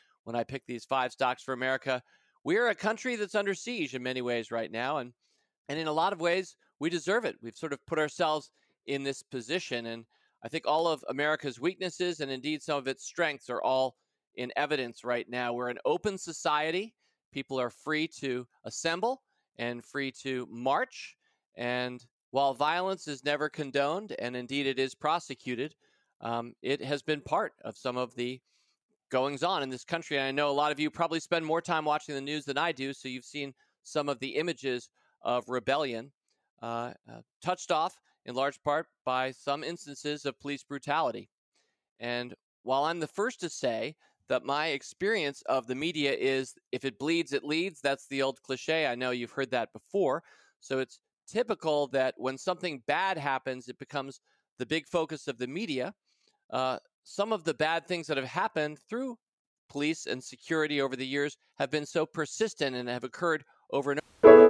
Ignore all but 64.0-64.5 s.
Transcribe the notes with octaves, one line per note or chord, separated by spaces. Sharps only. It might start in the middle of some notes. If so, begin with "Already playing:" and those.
B3 E4 G#4 A4 C#5 E5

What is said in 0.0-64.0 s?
when I pick these five stocks for America. We're a country that's under siege in many ways right now. And, and in a lot of ways, we deserve it. We've sort of put ourselves in this position. And I think all of America's weaknesses and indeed some of its strengths are all in evidence right now. We're an open society. People are free to assemble and free to march and while violence is never condoned, and indeed it is prosecuted, um, it has been part of some of the goings on in this country. And I know a lot of you probably spend more time watching the news than I do, so you've seen some of the images of rebellion uh, uh, touched off in large part by some instances of police brutality. And while I'm the first to say that my experience of the media is if it bleeds, it leads, that's the old cliche. I know you've heard that before. So it's typical that when something bad happens, it becomes the big focus of the media. Uh, some of the bad things that have happened through police and security over the years have been so persistent and have occurred over and